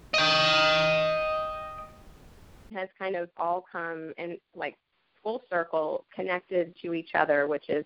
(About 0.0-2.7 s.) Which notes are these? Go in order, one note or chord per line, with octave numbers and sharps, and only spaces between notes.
D#5 G5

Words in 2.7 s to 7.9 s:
has kind of all come in like full circle connected to each other, which is